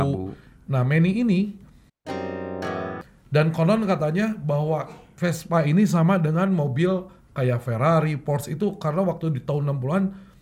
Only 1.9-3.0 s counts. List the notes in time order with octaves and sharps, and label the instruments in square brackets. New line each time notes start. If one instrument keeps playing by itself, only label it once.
[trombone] F#2 [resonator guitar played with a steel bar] G3 C4 D#4
[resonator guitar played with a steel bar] A2 E3 G#3 B3